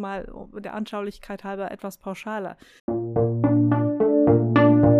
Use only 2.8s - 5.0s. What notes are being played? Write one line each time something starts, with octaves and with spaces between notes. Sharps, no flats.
A#2
A#2
D4
D4
A3
A#2
D4
A#2